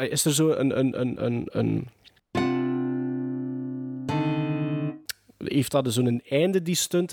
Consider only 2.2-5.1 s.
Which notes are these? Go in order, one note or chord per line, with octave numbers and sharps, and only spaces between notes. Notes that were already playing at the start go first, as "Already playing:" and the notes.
C3 D4 F4 F#5
D3 D#3